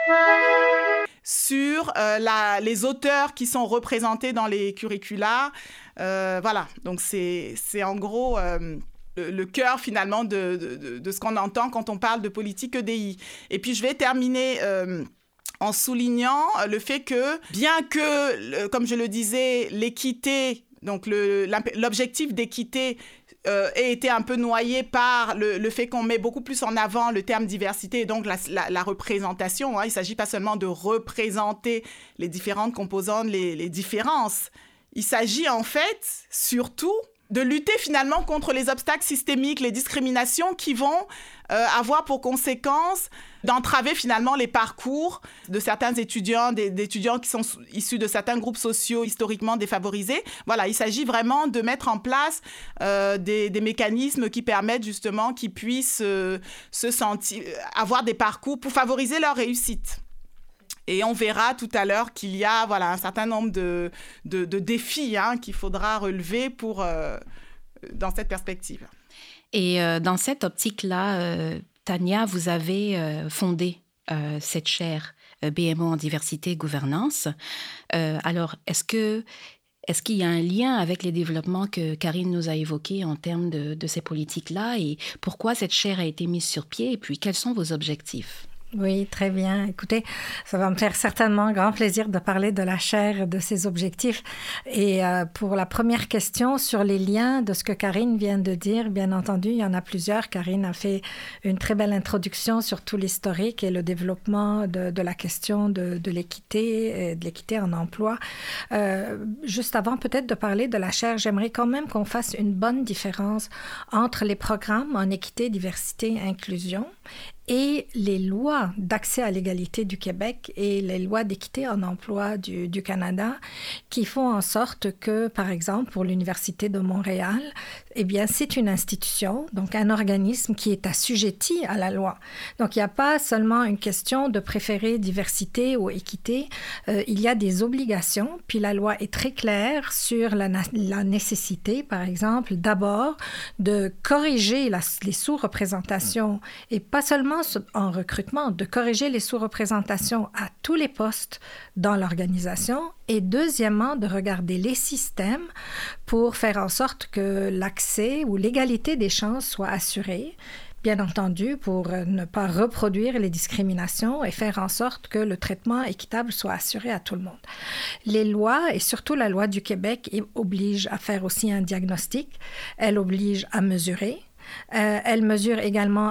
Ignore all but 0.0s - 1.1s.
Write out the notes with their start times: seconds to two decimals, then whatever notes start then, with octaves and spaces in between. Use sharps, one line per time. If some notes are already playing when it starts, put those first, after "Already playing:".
Already playing: E5
0.09 E4
0.24 G#4
0.39 B4
0.54 E4
0.69 E4
0.84 G#4